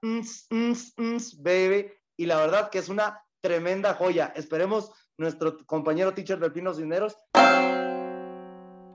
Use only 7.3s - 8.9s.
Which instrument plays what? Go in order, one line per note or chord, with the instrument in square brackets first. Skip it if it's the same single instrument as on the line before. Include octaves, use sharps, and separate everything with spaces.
[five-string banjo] F#3 C4 F5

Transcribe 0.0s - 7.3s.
Ns, Ns, Ns, Baby, y la verdad que es una tremenda joya. Esperemos nuestro compañero teacher Delfino Cisneros